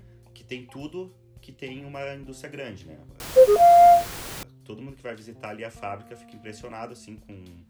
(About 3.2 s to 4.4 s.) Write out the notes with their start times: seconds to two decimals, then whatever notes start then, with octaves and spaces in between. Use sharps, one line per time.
3.36 C5
3.47 G#4
3.58 F5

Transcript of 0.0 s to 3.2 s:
que tem tudo que tem uma indústria grande, né?